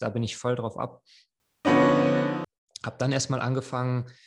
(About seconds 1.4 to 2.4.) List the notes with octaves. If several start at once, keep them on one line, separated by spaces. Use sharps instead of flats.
D3 F3 B3 C#4 D#4